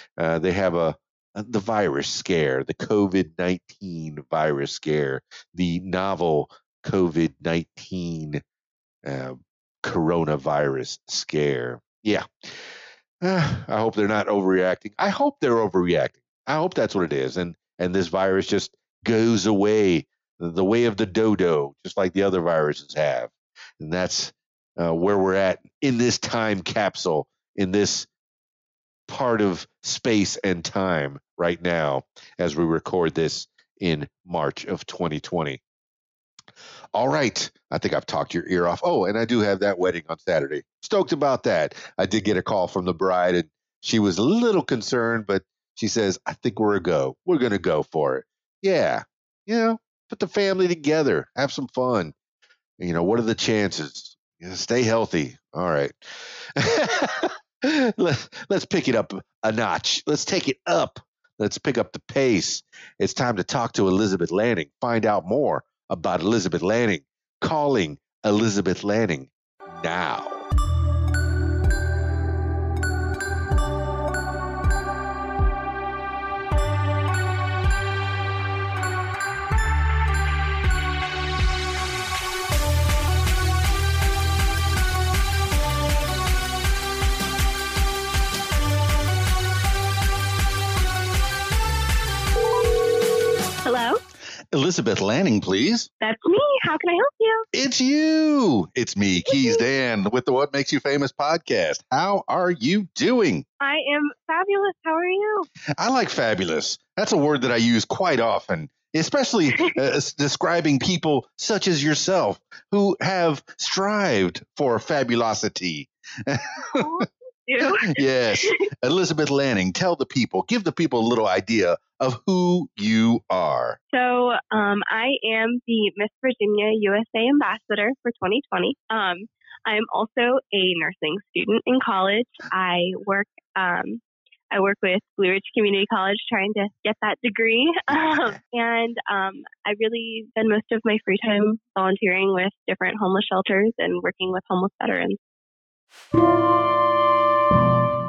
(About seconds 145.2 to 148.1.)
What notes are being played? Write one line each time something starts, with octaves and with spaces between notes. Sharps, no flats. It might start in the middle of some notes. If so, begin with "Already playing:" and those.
A2 E4 F4 D5 C6
B2 F3 G#3